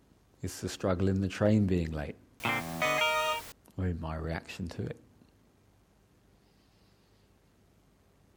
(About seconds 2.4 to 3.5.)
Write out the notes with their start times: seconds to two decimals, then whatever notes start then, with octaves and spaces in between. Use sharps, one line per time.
2.45 A#2 D3 C4
2.59 E2
2.82 D3 B3 D#5 D#6
2.98 G#4 A#4